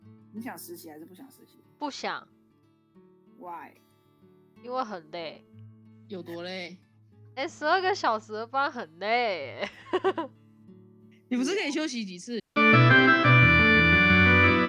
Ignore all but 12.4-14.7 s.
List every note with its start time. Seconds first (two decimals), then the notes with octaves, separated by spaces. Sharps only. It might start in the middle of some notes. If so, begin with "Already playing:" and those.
12.56 A3 D4 D5
12.73 B2 E4 E5
12.90 C4 G4 G5
13.07 E4 E5
13.24 B2 D4 D5
13.42 E2
13.59 A3
13.76 E2
13.92 F#3
14.10 F#2
14.26 B3
14.43 E4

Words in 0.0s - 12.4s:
你想实习还是不想实习不想，？Why？因为很累。有多累？哎、十二个小时的班很累，你不是可以休息几次？